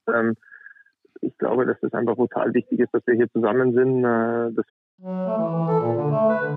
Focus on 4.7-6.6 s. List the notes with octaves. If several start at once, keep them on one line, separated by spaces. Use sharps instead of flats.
F#3
A3
E3
E3
A4
A#2
D3
A3
B4
D3